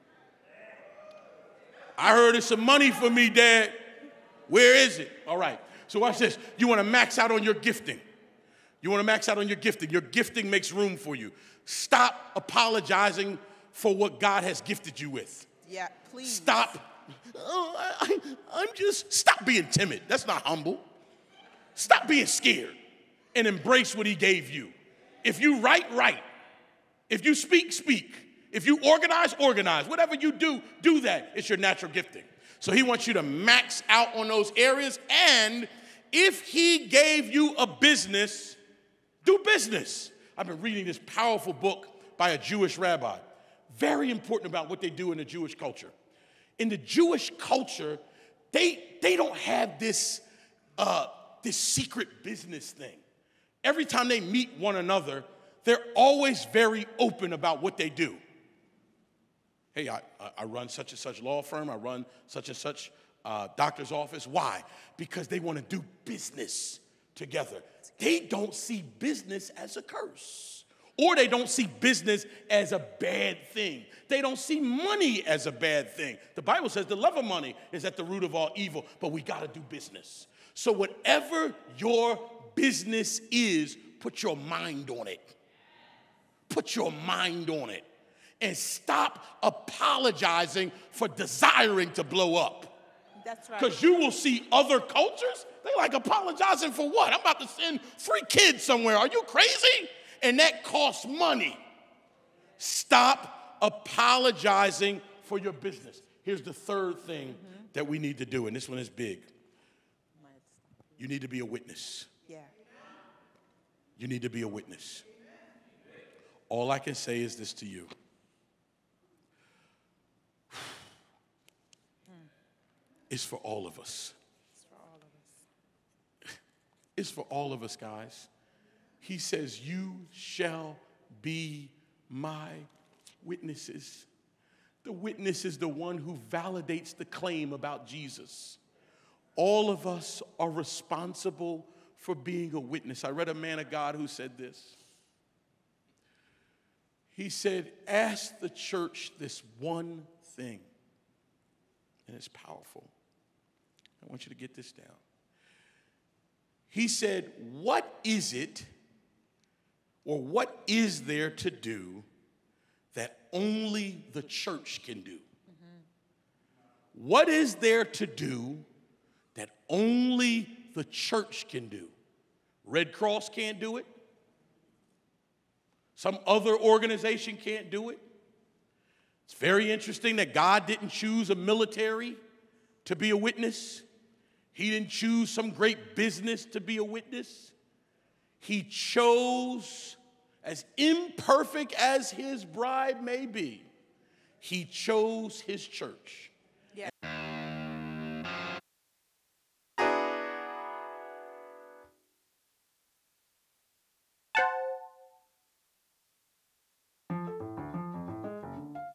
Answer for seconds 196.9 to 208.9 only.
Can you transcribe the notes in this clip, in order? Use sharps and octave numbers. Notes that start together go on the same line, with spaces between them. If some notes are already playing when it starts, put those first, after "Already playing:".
D#2
F#2 F3
B3 D4 E4 F#4 G#4 A#5
C5 F#5 A5
F3
A4
A2
D2
F3
F2
A2
G#3
F#1
D3
F5